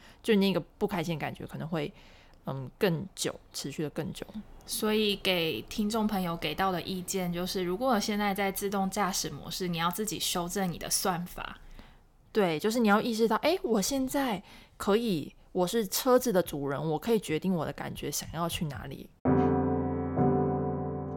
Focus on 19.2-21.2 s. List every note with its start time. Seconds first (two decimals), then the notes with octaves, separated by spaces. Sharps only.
19.25 F2 D3 G3 B3
20.17 F2 D3 G3 B3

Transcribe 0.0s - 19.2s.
就那个不开心的感觉可能会嗯更久，持续的更久。所以给听众朋友给到的意见就是，如果现在在自动驾驶模式，你要自己修正你的算法。对，就是你要意识到，诶，我现在可以，我是车子的主人，我可以决定我的感觉想要去哪里。